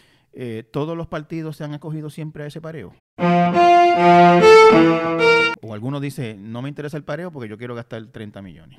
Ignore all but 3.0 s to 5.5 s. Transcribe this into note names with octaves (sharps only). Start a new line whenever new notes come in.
F3
F4
F3
A4
E3
A#4